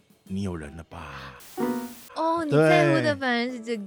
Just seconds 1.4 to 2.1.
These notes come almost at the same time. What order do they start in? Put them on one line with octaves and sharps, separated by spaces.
F#4 A#3 B3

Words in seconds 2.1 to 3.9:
哦，你在乎的反而是这个。